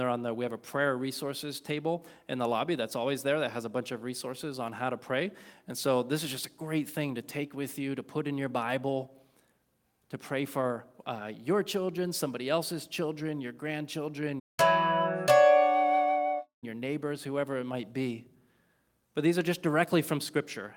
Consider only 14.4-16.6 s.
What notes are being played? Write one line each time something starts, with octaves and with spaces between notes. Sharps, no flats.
E3 F#3 B5
D4 C#5 F#5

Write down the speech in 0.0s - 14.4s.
they're on the, we have a prayer resources table in the lobby that's always there that has a bunch of resources on how to pray. And so this is just a great thing to take with you, to put in your Bible, to pray for uh, your children, somebody else's children, your grandchildren,